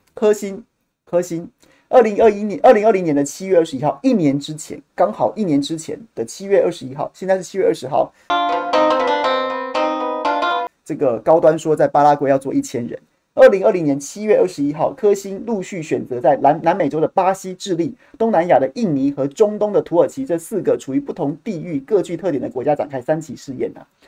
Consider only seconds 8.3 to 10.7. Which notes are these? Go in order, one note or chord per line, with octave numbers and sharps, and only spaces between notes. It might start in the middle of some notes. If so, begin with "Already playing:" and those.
Already playing: D4 F4
F3 B3
D3 C4 D#4
C4
F3 B3
D4
B2 C4
B3
B2 C4 D#4
B3
B2 D4 F4
D4 F4
B3